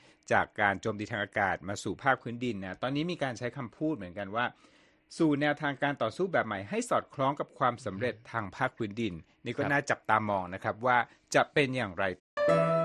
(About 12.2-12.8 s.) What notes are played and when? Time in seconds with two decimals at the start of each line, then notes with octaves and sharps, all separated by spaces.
12.37 D5
12.48 E3 E5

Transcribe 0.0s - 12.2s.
จากการโจมตีทางอากาศมาสู่ภาคพื้นดินนะตอนนี้มีการใช้คำพูดเหมือนกันว่าสู่แนวทางการต่อสู้แบบใหม่ให้สอดคล้องกับความสำเร็จทางภาคพื้นดิน นี่ก็น่าจับตามองนะครับว่าจะเป็นอย่างไร